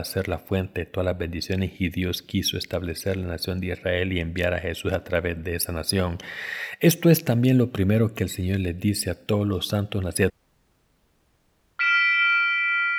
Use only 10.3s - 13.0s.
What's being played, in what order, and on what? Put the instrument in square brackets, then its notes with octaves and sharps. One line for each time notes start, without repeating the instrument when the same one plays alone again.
[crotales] F6 B6 D7 E7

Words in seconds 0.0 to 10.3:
a ser la fuente de todas las bendiciones y Dios quiso establecer la nación de Israel y enviar a Jesús a través de esa nación. Esto es también lo primero que el Señor les dice a todos los santos nacidos